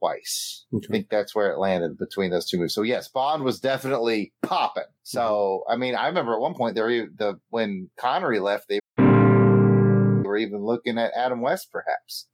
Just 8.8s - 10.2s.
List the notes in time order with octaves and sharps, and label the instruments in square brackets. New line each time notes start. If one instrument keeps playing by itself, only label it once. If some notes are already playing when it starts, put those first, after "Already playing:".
[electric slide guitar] A#2 D3 G3 A#3 C4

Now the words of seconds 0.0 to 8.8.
I Okay. think that's where it landed between those two movies. So yes, Bond was definitely popping. So, I mean, I remember at one point there, were, the, when Connery left, they